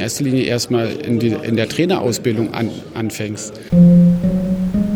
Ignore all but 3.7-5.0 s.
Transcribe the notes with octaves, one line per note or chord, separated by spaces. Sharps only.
F3
F#3
G#3